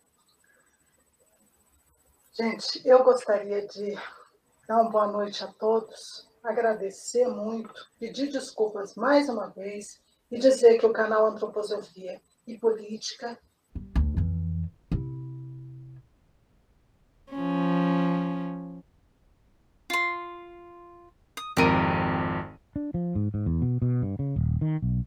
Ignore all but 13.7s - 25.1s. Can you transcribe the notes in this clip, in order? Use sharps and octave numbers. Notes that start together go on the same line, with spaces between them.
G3
D2
F2 E3
C3 E4
F3 C#4
F4 C6
D#6
G#1 F2 G4 A#4 D#7
D4
F3
G#2
G#2
E2
B2
B2
G2
C#3
D#1
D#3
B1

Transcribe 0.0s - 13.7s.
Gente, eu gostaria de dar uma boa noite a todos agradecer muito, pedir desculpas mais uma vez e dizer que o canal Antroposofia e Política